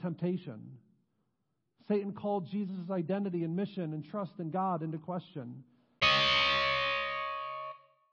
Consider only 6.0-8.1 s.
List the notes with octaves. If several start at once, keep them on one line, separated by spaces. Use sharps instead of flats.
C#5 D#5